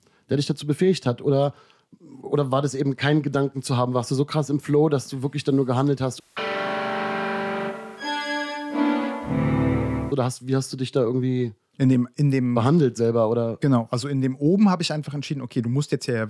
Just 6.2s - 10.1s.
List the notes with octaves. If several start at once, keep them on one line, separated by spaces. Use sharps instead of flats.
G3 A3
D4 G#6
A#3 B3 C#4 D4 E4
D2 A2 C3 E3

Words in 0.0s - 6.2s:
der dich dazu befähigt hat? Oder, oder war das eben kein Gedanken zu haben? Warst du so krass im Flow, dass du wirklich dann nur gehandelt hast?